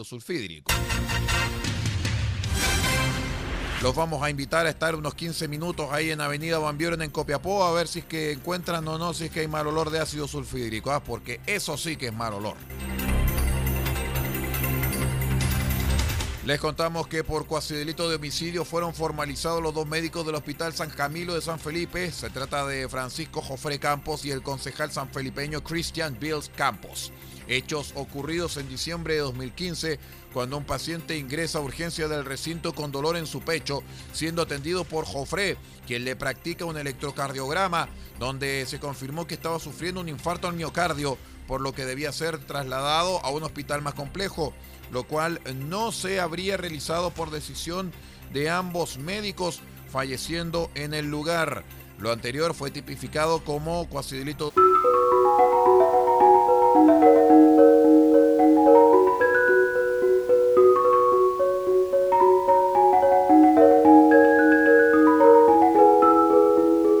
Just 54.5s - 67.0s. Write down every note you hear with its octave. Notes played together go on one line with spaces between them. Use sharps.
F#4 E6
D#6
B4
C#6
F#4 B5
G#5
B4 F#5
A#5
F#4 B5
E5
B4 F#5
A#5
F#4 G#5
A#5
B4
A#5
D#4 F#5
E5
A#4 C#5 F#5
E5
D#4 F#5
A#4 C#5
D#4
A#4 C#5
D#4 F#5
G#5
A#4 C#5
A#5
F#4 B5
B5
B4 G#6
F#6
F#4 F#6
B4
F#4
B4
F#4 D#6
C#6
B4
C#6
F#4
C#5
F#4
C#5
A#5
F#4 B5
C#5 A#5
F#4 G#5
F#5
C#5
F#5
D#4 F#5
F#5
A#4 C#5 E5
F#5
D#4 G#5
A#4 C#5 G#6
G#6
D#4 F#6
G#6
A#4 C#5 G#6
F#6
D#4 D#6
B5
A#4 C#5 A#5
A#5
E4 G#5
F#5
G#4 B4 G#5
E4 E6
G#4 B4
E4
G#4